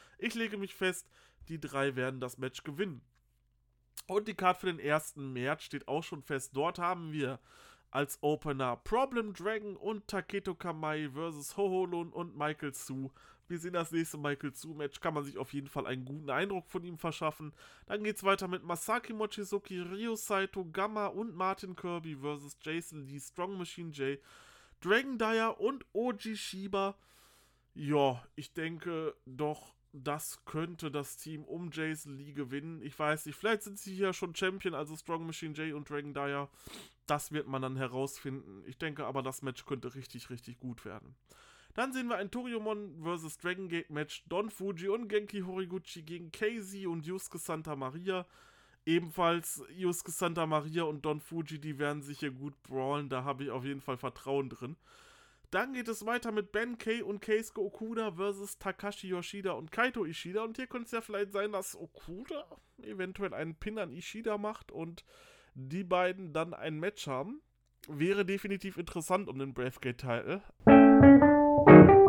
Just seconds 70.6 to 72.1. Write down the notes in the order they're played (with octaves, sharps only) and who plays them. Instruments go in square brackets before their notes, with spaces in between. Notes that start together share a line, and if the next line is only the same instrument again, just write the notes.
[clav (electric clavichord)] A3 C#4 E5 G5
C#4
D4
D#3 F#3 A#3 D#4 F#4 G#4
G4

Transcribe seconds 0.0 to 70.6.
Ich lege mich fest, die drei werden das Match gewinnen. Und die Card für den 1. März steht auch schon fest. Dort haben wir als Opener Problem Dragon und Taketo Kamai versus Hoholun und Michael Su. Wir sehen das nächste Michael Su-Match, kann man sich auf jeden Fall einen guten Eindruck von ihm verschaffen. Dann geht's weiter mit Masaki Mochizuki, Ryo Saito, Gamma und Martin Kirby versus Jason Lee, Strong Machine J, Dragon Dyer und Oji Shiba. Ja, ich denke doch, das könnte das Team um Jason Lee gewinnen. Ich weiß nicht, vielleicht sind sie hier schon Champion, also Strong Machine J und Dragon Dyer. Das wird man dann herausfinden. Ich denke aber, das Match könnte richtig, richtig gut werden. Dann sehen wir ein Toriumon vs. Dragon Gate Match. Don Fuji und Genki Horiguchi gegen Casey und Yusuke Santa Maria. Ebenfalls Yusuke Santa Maria und Don Fuji, die werden sich hier gut brawlen. Da habe ich auf jeden Fall Vertrauen drin. Dann geht es weiter mit Ben Kay und Keisuke Okuda versus Takashi Yoshida und Kaito Ishida. Und hier könnte es ja vielleicht sein, dass Okuda eventuell einen Pin an Ishida macht und die beiden dann ein Match haben. Wäre definitiv interessant um den Bravegate-Title.